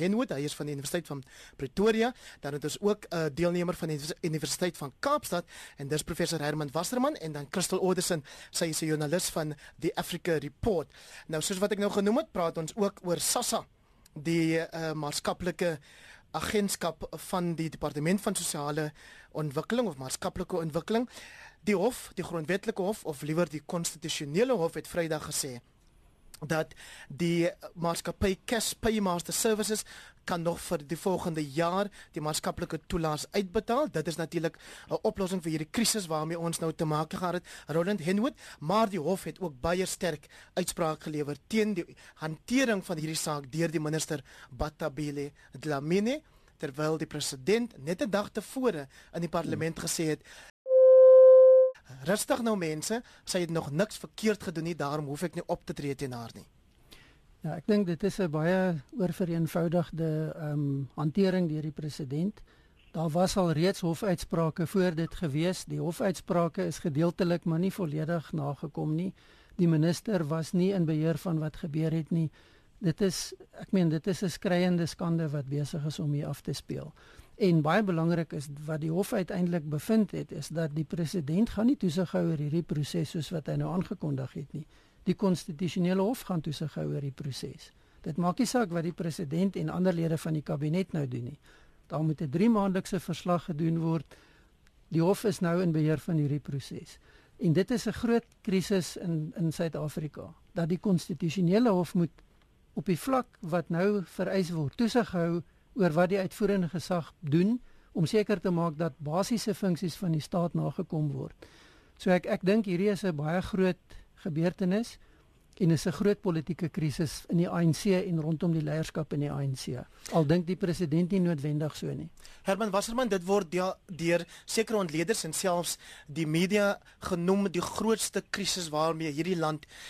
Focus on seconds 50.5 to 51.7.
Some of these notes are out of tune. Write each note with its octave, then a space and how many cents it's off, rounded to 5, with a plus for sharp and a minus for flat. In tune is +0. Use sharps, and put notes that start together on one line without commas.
C5 -15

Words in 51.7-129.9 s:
rustig nou mense sy het nog niks verkeerd gedoen nie daarom hoef ek nie op te tree teen haar nie Ja, ek dink dit is 'n baie oorvereenvoudigde ehm um, hantering deur die president. Daar was al reeds hofuitsprake voor dit gewees. Die hofuitsprake is gedeeltelik maar nie volledig nagekom nie. Die minister was nie in beheer van wat gebeur het nie. Dit is ek meen dit is 'n skreiende skande wat besig is om hier af te speel. En baie belangrik is wat die hof uiteindelik bevind het is dat die president gaan nie toesig hou oor hierdie proses soos wat hy nou aangekondig het nie die konstitusionele hof gaan toesig hou oor die proses. Dit maak nie saak wat die president en ander lede van die kabinet nou doen nie. Daar moet 'n 3 maandelikse verslag gedoen word. Die hof is nou in beheer van hierdie proses. En dit is 'n groot krisis in in Suid-Afrika dat die konstitusionele hof moet op die vlak wat nou vereis word toesig hou oor wat die uitvoerende gesag doen om seker te maak dat basiese funksies van die staat nagekom word. So ek ek dink hierdie is 'n baie groot gebeurtenis en is 'n groot politieke krisis in die ANC en rondom die leierskap in die ANC. Al dink die president nie noodwendig so nie. Herman Wasserman, dit word deur sekere ontleeders en selfs die media genoem die grootste krisis waarmee hierdie land